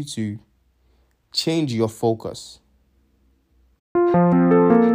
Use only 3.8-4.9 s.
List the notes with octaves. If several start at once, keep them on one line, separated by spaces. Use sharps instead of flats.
F4
F3
C4
A4
A#3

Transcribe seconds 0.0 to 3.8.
to change your focus.